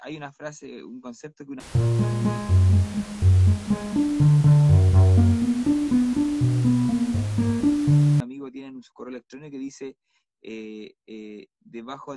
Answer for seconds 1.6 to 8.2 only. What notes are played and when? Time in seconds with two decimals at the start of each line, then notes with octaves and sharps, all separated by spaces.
1.75 A#2
1.99 G#3
2.25 G#3
2.49 F#2
2.72 G#3
2.97 G#3
3.22 F#2
3.47 G#3
3.70 G#3
3.96 D4
4.20 D3
4.44 D3
4.69 F#2
4.93 F#2
5.17 A#3
5.42 B3
5.66 D4
5.91 B3
6.16 D4
6.41 B2
6.65 B3
6.89 A#3
7.14 G#2
7.38 A#3
7.63 D4
7.87 D3